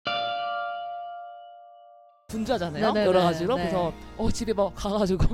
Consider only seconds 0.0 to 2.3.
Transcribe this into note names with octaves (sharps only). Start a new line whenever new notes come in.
D5 F5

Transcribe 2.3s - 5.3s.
분주하잖아요. 네네네. 여러 가지로. 네. 그래서 어 집에 막 가가지고